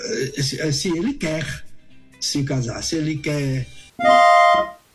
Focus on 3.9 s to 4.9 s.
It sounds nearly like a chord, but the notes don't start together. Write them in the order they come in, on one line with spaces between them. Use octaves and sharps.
F5 D#5 C6